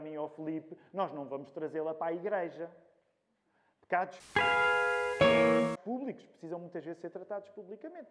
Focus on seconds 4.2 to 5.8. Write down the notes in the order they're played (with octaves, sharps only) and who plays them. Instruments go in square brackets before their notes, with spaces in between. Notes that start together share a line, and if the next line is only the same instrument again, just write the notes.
[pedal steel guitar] G#4 B4 F5
[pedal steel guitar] E3 A#3 [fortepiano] C#5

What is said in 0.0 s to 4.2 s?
a mim ou ao Felipe, nós não vamos trazê-la para a igreja. Pecados